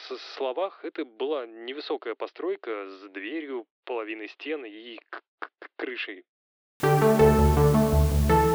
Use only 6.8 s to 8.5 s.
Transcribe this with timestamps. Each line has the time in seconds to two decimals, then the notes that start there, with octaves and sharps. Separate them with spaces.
6.83 D3 G4
7.02 A3
7.19 D2 A4
7.38 D2
7.57 D3
7.74 A3
7.93 D2
8.11 D2
8.29 E3 A4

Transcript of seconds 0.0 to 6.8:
словах, это была невысокая постройка с дверью, половиной стены и крышей.